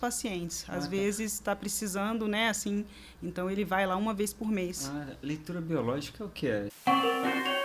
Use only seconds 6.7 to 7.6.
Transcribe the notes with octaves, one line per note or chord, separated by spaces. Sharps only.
C4 D5 F#5 C#6
A#4
D4 F#4 C5
C#5 G5 F7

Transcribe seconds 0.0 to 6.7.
pacientes. Às ah, vezes está precisando, né, assim, então ele vai lá uma vez por mês. Ah, leitura biológica é o que é?